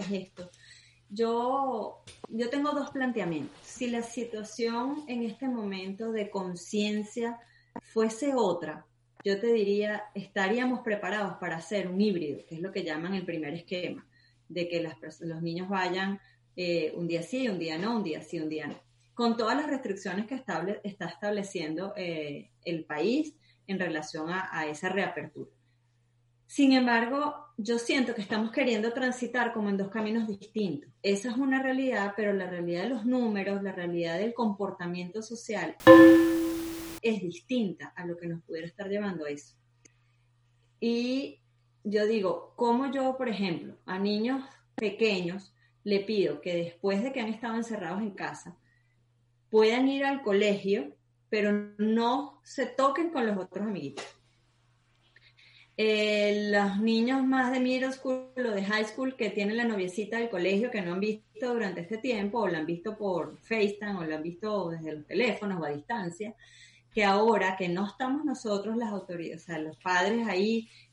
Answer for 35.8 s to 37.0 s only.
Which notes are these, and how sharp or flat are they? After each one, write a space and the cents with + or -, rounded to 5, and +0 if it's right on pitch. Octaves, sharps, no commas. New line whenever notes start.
E4 +0 C5 +0